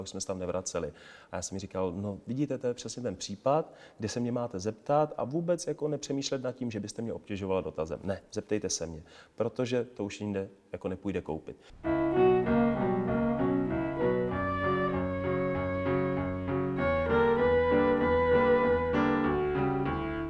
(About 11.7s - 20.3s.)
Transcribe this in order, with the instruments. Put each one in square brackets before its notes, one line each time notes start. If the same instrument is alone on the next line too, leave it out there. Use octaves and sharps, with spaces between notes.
[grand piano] C#2 [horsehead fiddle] E4
[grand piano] B2 F#3 [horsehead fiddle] F#4
[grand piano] C#2 [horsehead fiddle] A#3
[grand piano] B2 F#3 [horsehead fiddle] G3
[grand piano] C#2 [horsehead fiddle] A#3
[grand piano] B2 F#3 [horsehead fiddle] C#4
[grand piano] C#2 [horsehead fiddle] E4
[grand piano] B2 F#3 [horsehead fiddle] B4
[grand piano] F#2 [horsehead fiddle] D5
[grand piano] C#3 F#3
[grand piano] F#2 [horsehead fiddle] C#5
[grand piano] C#3 F#3
F#2
C#3 F#3
F#2
C#3 F#3
[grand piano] E2 [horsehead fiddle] C#5
[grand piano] D3 G3 A#3 D4 [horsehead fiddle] A#4
[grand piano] E2 [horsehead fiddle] B4
[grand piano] D3 G3 A#3 D4
[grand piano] E2 [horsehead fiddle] B4
[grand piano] D3 G3 A#3 D4
E2
D3 G3 A#3 D4
[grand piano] D2 [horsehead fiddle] F#4
[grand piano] C#3 G3
[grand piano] D2 [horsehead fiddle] E4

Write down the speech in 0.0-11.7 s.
už jsme se tam nevraceli. A já jsem mi říkal, no vidíte, to je přesně ten případ, kde se mě máte zeptat a vůbec jako nepřemýšlet nad tím, že byste mě obtěžovala dotazem. Ne, zeptejte se mě, protože to už jinde jako nepůjde koupit.